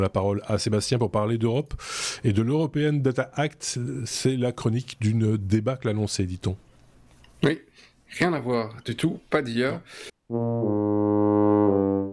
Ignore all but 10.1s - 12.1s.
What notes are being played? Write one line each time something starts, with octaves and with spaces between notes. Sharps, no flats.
A#2
G#2
G2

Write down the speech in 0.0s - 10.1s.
la parole à Sébastien pour parler d'Europe et de l'European Data Act. C'est la chronique d'une débâcle annoncée, dit-on. Oui, rien à voir du tout, pas d'IA.